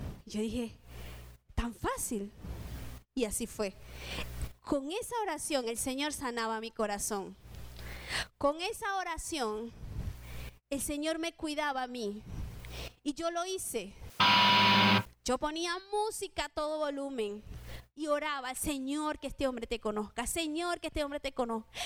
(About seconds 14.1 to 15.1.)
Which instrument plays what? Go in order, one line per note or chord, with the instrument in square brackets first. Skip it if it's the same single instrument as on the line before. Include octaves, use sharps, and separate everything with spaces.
[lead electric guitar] G#2 G3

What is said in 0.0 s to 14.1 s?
yo dije, tan fácil. Y así fue. Con esa oración el Señor sanaba mi corazón. Con esa oración el Señor me cuidaba a mí. Y yo lo hice.